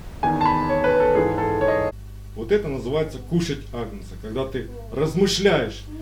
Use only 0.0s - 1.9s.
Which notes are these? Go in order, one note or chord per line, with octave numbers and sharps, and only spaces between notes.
E2 D#3 G#5
A5
B5
C#5
B4
A4
G#2 E3 G#4
A4
C#5
D#5